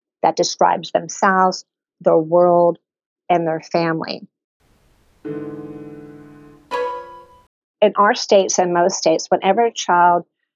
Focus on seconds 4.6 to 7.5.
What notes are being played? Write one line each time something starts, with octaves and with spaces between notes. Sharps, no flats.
G#2 D3 E3
F3 B4 C#5 B5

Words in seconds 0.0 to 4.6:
that describes themselves, their world, and their family.